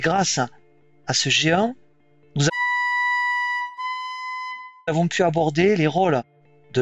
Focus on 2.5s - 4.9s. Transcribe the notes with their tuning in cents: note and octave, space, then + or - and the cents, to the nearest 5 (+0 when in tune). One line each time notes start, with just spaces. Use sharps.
B5 -10
B5 +45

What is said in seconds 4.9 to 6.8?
avons pu aborder les rôles de